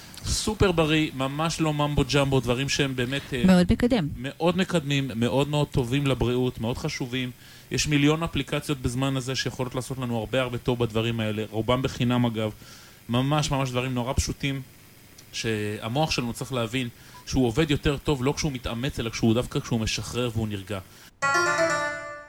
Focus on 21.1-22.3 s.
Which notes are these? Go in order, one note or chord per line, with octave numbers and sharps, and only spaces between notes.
C#4
F4
D4
E4
D4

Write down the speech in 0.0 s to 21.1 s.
סופר בריא, ממש לא ממבו ג'מבו, דברים שהם באמת אה, מאוד מקדם. מאוד מקדמים, מאוד מאוד טובים לבריאות, מאוד חשובים. יש מיליון אפליקציות בזמן הזה שיכולות לעשות לנו הרבה הרבה טוב בדברים האלה, רובם בחינם אגב. ממש ממש דברים נורא פשוטים, שהמוח שלנו צריך להבין שהוא עובד יותר טוב לא כשהוא מתאמץ, אלא כשהוא דווקא כשהוא משחרר והוא נרגע.